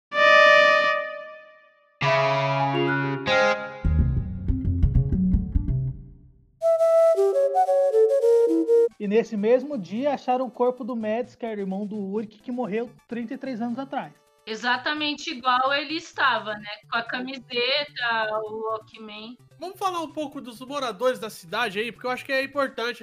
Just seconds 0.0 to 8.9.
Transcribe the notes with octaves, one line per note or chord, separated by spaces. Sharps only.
D5 D#5
C#3 E5 B5 D6
G#5
F4 G#4 F7
F6 F#6
G4
G#3 C5 G5 F6
D#2
C2
F#2
C4
F2
C#3
C#3
F#3
D3
D4
C3
E5
E5
G4
C#5
F#5
C#5
A4
C#5
A#4
E4
A#4